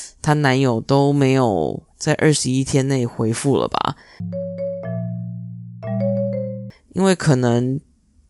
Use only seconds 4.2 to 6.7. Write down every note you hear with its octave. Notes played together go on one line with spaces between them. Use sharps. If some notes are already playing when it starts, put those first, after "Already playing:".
Already playing: G#2 F3
C#5
C#5
A#2 F3 E5
A#2 G3 E5
C#5
C#5
C5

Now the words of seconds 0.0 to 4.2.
她男友都没有在二十一天内回复了吧？